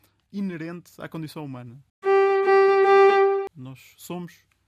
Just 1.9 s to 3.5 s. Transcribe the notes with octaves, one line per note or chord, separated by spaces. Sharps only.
G4
G4
G4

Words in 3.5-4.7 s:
Nós somos